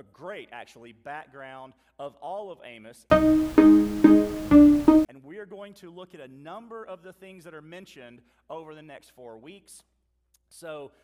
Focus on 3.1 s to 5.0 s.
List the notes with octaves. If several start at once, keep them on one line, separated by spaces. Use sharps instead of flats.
C2 D#4
G#3 D#4
G#3 D#4
C2 D4
D#4